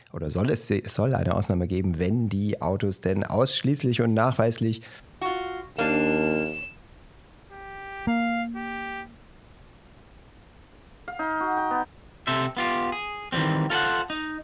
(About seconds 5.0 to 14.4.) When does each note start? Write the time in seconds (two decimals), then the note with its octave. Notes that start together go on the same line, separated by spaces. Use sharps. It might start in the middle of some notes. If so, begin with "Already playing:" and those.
5.21 F4 F#4
5.78 D#2 A#3 D4 E7
7.51 G4
8.07 A#3 F5
8.56 G4
11.08 F5
11.19 D#4
11.40 F#4
11.57 G5
11.71 B3
12.27 C3 A4 C5 E5
12.57 B3 F4 G4
12.92 G#4
13.32 D#3 E3 G3 G#3 C4
13.70 F4 A4 B4 C5 F#5
14.10 D#4